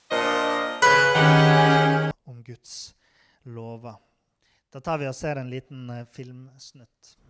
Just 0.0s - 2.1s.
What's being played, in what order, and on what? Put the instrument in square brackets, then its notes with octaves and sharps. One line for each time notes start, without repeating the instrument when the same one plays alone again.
[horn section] A#2 D4 D#5 [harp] C5
[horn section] C#3 [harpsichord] B4
[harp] D#3 C5 [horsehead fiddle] C#4 [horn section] G4 G#4 F#5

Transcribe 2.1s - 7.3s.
om Guds lover. Da tar vi og ser en liten eh, filmsnutt.